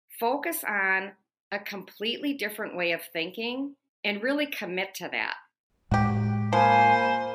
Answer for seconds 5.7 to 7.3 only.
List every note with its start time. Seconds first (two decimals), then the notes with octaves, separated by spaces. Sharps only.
5.91 A2 G#3 F#4 G4
6.53 F3 A#3 C5 G#5 B5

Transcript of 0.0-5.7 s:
focus on a completely different way of thinking and really commit to that.